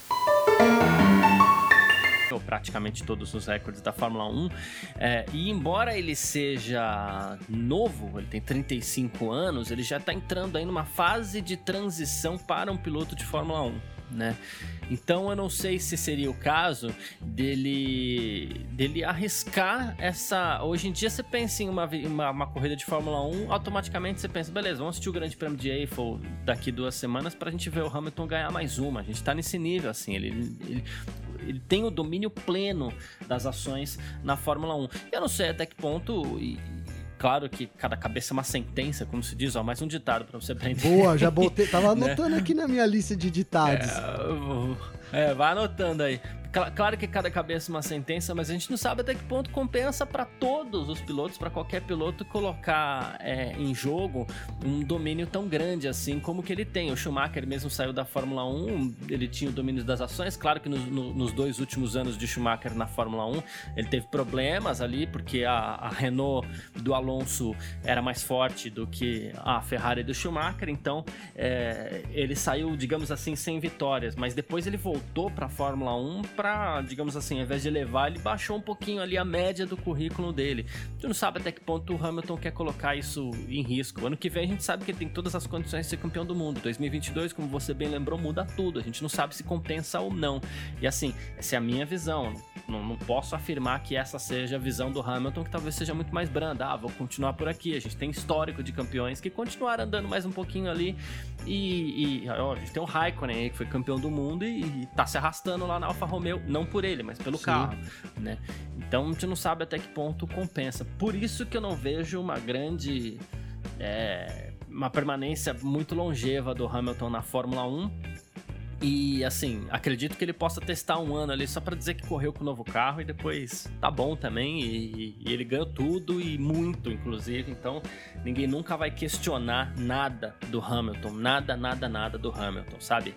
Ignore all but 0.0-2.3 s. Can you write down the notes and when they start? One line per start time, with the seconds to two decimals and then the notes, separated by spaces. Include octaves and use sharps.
0.11 B5
0.27 D5
0.47 A4
0.60 A#3
0.81 E2
0.99 G2
1.23 A5
1.40 C#6
1.71 A6
1.90 F7
2.04 C7